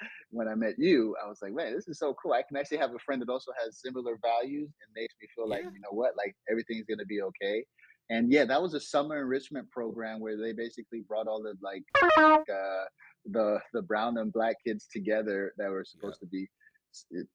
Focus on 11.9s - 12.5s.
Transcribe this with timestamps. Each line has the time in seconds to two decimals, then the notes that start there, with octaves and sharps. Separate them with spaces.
11.95 C#5
12.02 F4
12.09 D#5
12.17 D#4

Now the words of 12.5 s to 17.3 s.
uh the the brown and black kids together that were Yeah. supposed to be uh,